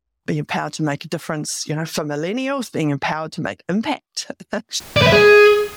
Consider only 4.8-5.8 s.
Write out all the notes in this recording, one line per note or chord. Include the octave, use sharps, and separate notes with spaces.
D5
B4
E5
G#4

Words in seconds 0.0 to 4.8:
be empowered to make a difference, you know, for millennials, being empowered to make impact.